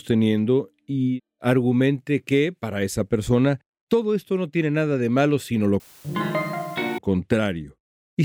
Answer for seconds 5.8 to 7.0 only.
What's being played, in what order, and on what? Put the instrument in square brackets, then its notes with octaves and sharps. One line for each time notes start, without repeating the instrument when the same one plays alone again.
[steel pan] D3 F3
[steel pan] D#3 D#4 E4 [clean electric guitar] G3 G#3 [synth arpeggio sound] C6
[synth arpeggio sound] D#5 [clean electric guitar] C6
[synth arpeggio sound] F5
[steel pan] A#3 D4 F4 [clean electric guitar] F#4 A#4 F#5